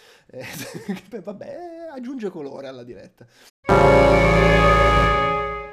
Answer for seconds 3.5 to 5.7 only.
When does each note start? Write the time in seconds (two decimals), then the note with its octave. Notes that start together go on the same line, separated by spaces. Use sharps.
3.69 A1 C#3 F3 G3 C#5 D5
4.21 G#4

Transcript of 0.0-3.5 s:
eh, che vabbè aggiunge colore alla diretta.